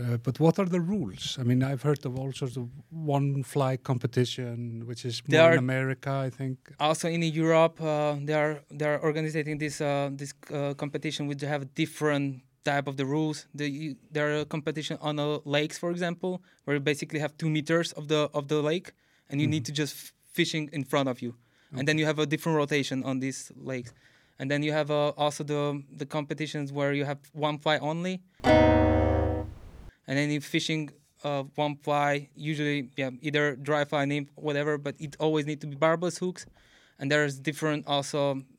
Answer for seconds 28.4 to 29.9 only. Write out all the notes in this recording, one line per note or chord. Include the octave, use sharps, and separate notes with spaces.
D#2 G#2 C3 B3 D#4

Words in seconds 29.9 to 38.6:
and then you fishing uh, one fly, usually yeah either dry fly, nymph, whatever, but it always need to be barbless hooks, and there's different also